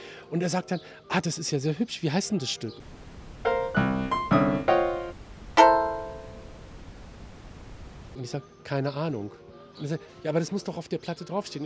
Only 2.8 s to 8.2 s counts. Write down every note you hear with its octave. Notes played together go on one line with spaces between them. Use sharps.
A#4 C5 F5
C2 F#6
C6
C2 D3 C#4 E5 D#6
F4 C5 C#5 D#5 F#5 G5
E4 A4 A#4 C5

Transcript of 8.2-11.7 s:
Und ich sage, keine Ahnung. Und er sagt, ja, aber das muss doch auf der Platte draufstehen.